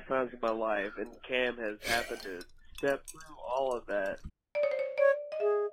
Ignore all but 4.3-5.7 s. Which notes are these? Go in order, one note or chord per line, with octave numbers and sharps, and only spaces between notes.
D5
C#5
C5
C#5
C#5 D5
D#5
G#4 E5